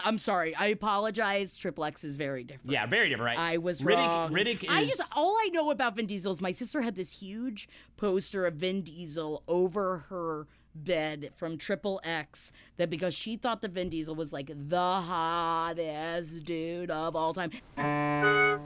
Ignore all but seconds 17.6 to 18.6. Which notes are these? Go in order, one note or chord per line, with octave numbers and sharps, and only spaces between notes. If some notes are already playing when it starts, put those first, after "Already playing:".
D3
G#4 F#5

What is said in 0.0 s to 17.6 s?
I'm sorry. I apologize. Triple X is very different. Yeah, very different. Right? I was Riddick, wrong. Riddick is. I just all I know about Vin Diesel is my sister had this huge poster of Vin Diesel over her bed from Triple X that because she thought that Vin Diesel was like the hottest dude of all time.